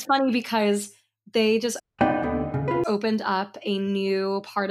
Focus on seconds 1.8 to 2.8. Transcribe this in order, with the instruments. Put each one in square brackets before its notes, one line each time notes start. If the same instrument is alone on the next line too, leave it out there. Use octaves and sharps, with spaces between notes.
[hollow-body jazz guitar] B3 D#4 D5 D#5 F#5 G5
D#2 D3 B3
C#3
F4 B4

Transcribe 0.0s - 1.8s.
funny because they just